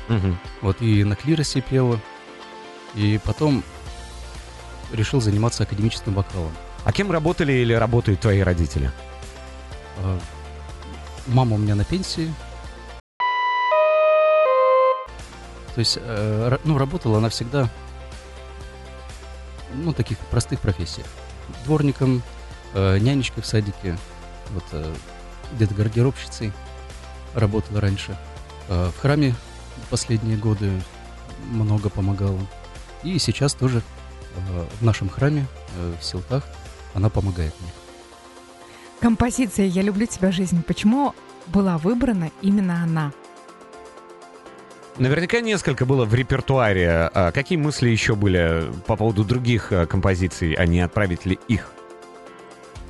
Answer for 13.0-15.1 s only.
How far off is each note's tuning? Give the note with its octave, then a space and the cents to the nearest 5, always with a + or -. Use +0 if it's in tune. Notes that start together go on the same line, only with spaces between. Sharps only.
B5 +5
D#5 +0
C5 -10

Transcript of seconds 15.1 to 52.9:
То есть, э, ну, работала она всегда, ну, таких простых профессиях. Дворником, э, нянечкой в садике, вот, э, где-то гардеробщицей работала раньше. Э, в храме последние годы много помогала. И сейчас тоже э, в нашем храме, э, в Селтах, она помогает мне. Композиция «Я люблю тебя, жизнь». Почему была выбрана именно она? Наверняка несколько было в репертуаре. А какие мысли еще были по поводу других э, композиций, а не отправить ли их?